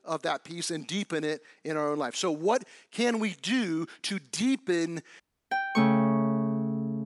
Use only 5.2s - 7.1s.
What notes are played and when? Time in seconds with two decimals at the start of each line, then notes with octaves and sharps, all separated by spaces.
5.51 G5
5.75 C#3 A3 C#6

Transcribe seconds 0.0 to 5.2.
of that peace and deepen it in our own life. So, what can we do to deepen